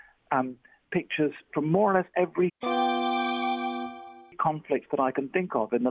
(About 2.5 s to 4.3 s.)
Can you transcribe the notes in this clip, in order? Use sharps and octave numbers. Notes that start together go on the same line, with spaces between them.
B3 F4 G5 D6